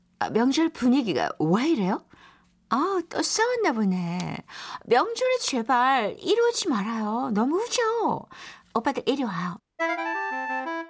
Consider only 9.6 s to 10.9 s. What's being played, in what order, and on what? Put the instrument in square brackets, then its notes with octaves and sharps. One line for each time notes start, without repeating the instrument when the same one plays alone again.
[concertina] E4 E5
F5
E4 G5
A5
G4
C4
C4
E4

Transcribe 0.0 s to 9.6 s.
아, 명절 분위기가 왜 이래요? 아, 또 싸웠나 보네. 명절에 제발 이러지 말아요. 너무 우죠. 오빠들 이리 와요.